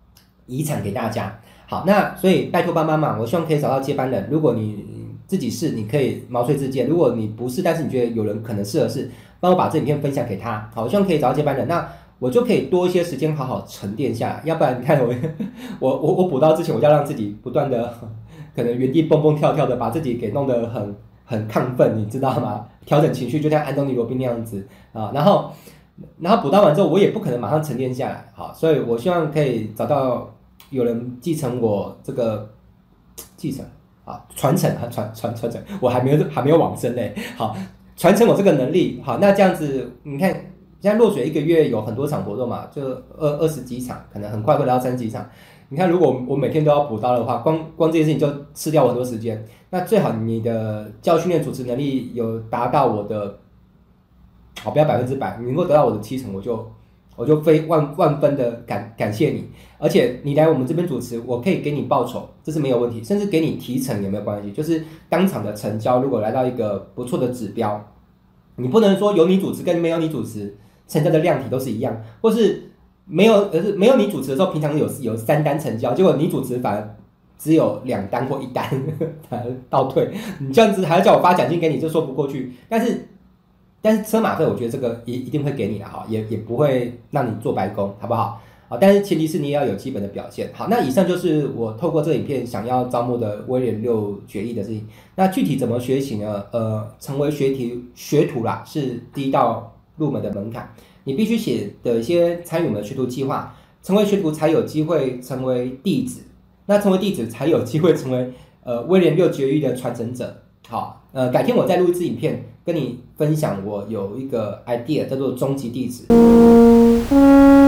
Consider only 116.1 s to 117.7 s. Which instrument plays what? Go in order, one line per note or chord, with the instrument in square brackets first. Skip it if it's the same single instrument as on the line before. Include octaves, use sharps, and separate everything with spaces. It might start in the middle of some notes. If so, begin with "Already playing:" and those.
Already playing: [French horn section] G#2 F3 A#3
C#4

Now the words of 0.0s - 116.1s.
遗产给大家。好，那所以拜托爸爸妈妈，我希望可以找到接班人。如果你自己是，你可以毛遂自荐；如果你不是，但是你觉得有人可能适合是，帮我把这影片分享给他。好，我希望可以找到接班人，那我就可以多一些时间好好沉淀下来。要不然你看我，我我我补刀之前，我就要让自己不断的可能原地蹦蹦跳跳的，把自己给弄得很。很亢奋，你知道吗？调整情绪，就像安东尼罗宾那样子啊。然后，然后补刀完之后，我也不可能马上沉淀下来，好，所以我希望可以找到有人继承我这个继承啊，传承啊，传传传承，我还没有还没有往生呢。好，传承我这个能力，好，那这样子，你看，现在落水一个月有很多场活动嘛，就二二十几场，可能很快会到三十几场。你看，如果我每天都要补刀的话，光光这件事情就吃掉我很多时间。那最好你的教训练主持能力有达到我的，好，不要百分之百，你能够得到我的七成，我就我就非万万分的感感谢你。而且你来我们这边主持，我可以给你报酬，这是没有问题，甚至给你提成也没有关系。就是当场的成交，如果来到一个不错的指标，你不能说有你主持跟没有你主持成交的量体都是一样，或是。没有，而是没有你主持的时候，平常有有三单成交，结果你主持反而只有两单或一单，反而倒退。你这样子还要叫我发奖金给你，就说不过去。但是，但是车马费，我觉得这个一一定会给你的哈，也也不会让你做白工，好不好？好，但是前提是你也要有基本的表现。好，那以上就是我透过这影片想要招募的威廉六决议的事情。那具体怎么学习呢？呃，成为学徒学徒啦，是第一道入门的门槛。你必须写的一些参与我们的学徒计划，成为学徒才有机会成为弟子，那成为弟子才有机会成为呃威廉六绝育的传承者。好，呃，改天我再录一支影片跟你分享，我有一个 idea 叫做终极弟子。